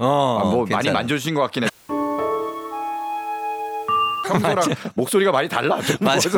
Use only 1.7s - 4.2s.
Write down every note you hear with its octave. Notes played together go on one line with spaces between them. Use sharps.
D4 G#4 C#6
E4 A4 D#5
G#5
D6 F7